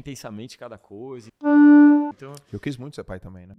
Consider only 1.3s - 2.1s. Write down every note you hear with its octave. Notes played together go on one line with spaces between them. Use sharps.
D4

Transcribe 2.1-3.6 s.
então... Eu quis muito ser pai também, né?